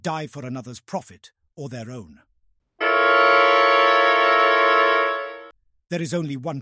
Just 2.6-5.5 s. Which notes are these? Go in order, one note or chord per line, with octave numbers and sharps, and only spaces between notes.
E4 F4 A4 A#4 C#5